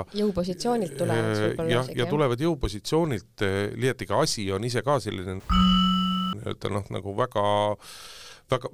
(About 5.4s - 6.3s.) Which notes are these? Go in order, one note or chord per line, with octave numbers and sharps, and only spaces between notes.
F#3 D#6 E6 F#7